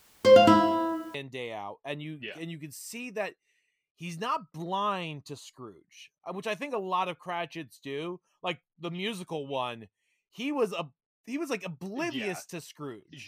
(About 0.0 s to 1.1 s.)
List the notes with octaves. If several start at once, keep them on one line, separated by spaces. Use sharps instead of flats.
C5
F5
E4